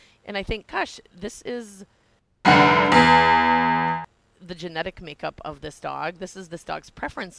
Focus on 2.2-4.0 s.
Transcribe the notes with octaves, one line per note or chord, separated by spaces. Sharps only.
F1 C2 D3 F#5
E2